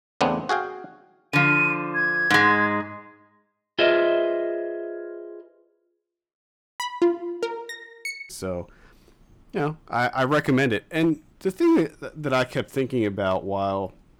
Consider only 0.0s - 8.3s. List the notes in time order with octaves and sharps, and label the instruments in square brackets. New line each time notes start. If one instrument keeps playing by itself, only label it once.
[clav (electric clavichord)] E2 A2 C#3 B3 C4 D4
F#4 G#4 F5 G5
[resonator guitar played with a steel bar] D3 F3 [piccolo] D#7
[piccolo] G#6
[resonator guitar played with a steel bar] G#2 G#3
[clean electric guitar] F4 G#4 B4 C5 D#5 E5
[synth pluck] B5
F4
A#4
A#6
C#7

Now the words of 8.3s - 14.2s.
So, you know, I, I recommend it. And the thing that, that I kept thinking about while